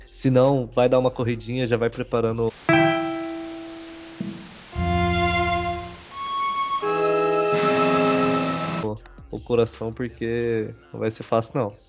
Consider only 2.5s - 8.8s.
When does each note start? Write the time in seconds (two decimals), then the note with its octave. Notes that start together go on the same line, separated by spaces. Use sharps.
2.69 E4 G5
4.75 D1 F2 F4 F5
6.14 C#6
6.83 E3 D#4 G#4 D#5 E6
7.53 E2 F#3 C4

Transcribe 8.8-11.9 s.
o coração, porque não vai ser fácil, não.